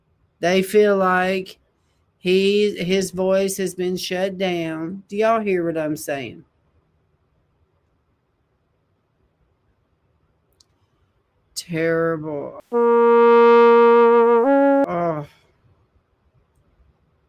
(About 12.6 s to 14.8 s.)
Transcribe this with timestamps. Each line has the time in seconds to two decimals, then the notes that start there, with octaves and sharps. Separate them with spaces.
12.74 A#3
14.44 C#4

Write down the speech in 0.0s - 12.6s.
They feel like he his voice has been shut down. Do y'all hear what I'm saying? terrible.